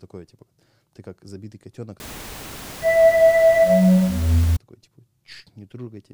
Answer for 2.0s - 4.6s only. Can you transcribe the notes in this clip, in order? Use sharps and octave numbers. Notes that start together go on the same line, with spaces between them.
E5
F#3
E2